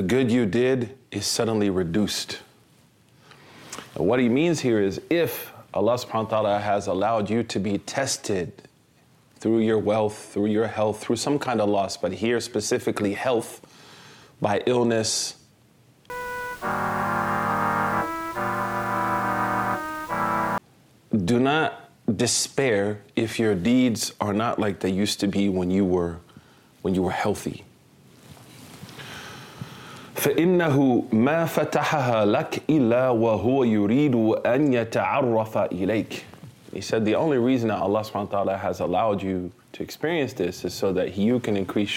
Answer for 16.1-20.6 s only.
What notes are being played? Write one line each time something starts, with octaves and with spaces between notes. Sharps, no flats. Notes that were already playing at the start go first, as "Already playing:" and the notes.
Already playing: B4
G#2 D#3 G3 A#3 F#4
F4
D#4
E4
A#2 G3 B3 F4
F4
E4
D#4
D#4
A2 E3 G3 A#3 E4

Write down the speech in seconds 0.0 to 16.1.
good you did is suddenly reduced. And what he means here is if Allah subhanahu wa ta'ala has allowed you to be tested through your wealth, through your health, through some kind of loss, but here specifically health by illness,